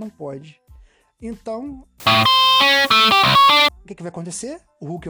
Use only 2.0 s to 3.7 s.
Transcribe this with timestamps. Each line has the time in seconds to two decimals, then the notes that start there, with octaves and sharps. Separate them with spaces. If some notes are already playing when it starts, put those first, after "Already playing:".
2.07 A2
2.26 C5
2.60 C#4
2.91 A3
3.12 G4
3.23 C2
3.35 C#5
3.50 D4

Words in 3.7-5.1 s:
o que, que vai acontecer? O Hulk